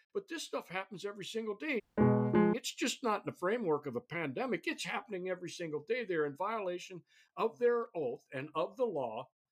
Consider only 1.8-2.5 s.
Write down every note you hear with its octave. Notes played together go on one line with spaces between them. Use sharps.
B2 G#3
F3 G#3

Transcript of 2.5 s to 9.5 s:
It's just not in the framework of a pandemic. It's happening every single day. They're in violation of their oath and of the law.